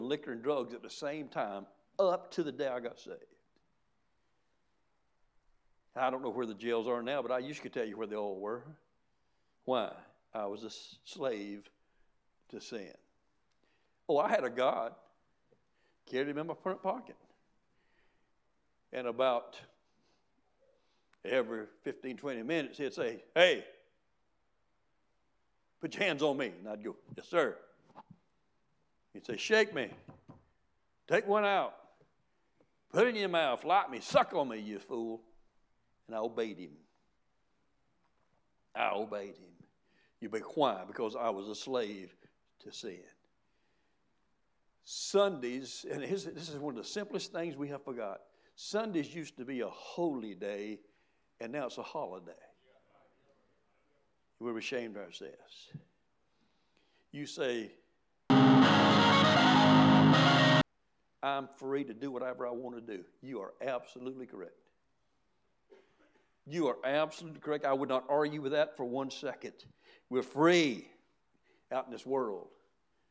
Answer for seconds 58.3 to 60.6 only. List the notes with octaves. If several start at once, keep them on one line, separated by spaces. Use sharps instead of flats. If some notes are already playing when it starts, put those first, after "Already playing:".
Already playing: C#3 G#3 C4
G#2 D#3 F#3 C#4
G#4
A#4
C#5
D#5
G#2 D#3 F#3 C4 D#4 F5
F#5
G#5
C3 D#3 F#3 C#4 D#5
F5
D#5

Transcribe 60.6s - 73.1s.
I'm free to do whatever I want to do. You are absolutely correct. You are absolutely correct. I would not argue with that for one second. We're free out in this world,